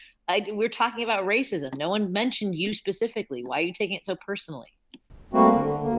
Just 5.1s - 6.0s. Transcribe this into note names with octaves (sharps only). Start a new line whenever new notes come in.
G3 A3 A#3 C4 F#4
D3
D2 A#3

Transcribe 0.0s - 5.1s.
I, we're talking about racism. No one mentioned you specifically. Why are you taking it so personally?